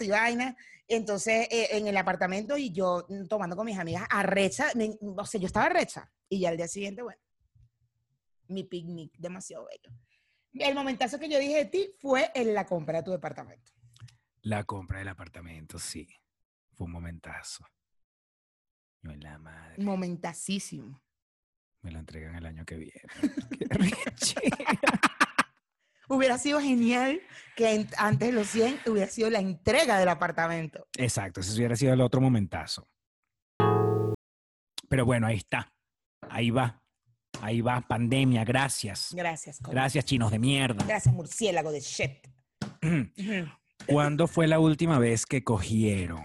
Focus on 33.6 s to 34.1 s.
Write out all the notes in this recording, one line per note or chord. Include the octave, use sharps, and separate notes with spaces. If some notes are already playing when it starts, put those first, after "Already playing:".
Already playing: A2 F3 F#4 G#4